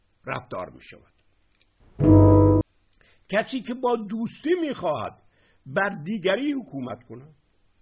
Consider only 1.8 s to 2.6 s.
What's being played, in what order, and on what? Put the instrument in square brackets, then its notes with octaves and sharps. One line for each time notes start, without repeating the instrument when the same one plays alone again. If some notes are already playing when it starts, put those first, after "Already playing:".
[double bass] G1 [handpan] D3 D#4 [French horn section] E4 G#4 B4